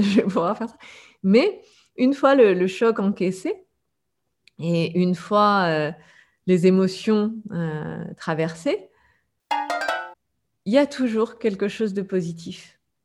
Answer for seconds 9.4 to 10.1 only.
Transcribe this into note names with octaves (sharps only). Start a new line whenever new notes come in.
D4 G#5 A#5
D#5 F5
G5
F3 E5 F#5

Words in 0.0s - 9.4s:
je vais pouvoir faire ça. Mais une fois le, choc encaissé et une fois euh, les émotions euh, traversées,